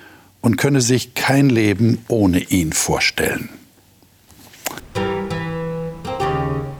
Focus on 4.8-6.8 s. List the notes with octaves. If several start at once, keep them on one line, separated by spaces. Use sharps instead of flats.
E3 G3 A#4
E3
A#3 C4
D#2 C#3 G4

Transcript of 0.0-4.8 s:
und könne sich kein Leben ohne ihn vorstellen.